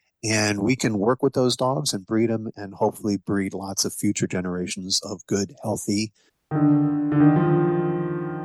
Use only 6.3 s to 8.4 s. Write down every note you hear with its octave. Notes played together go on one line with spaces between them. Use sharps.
D#3
D3
D3
D#3
F3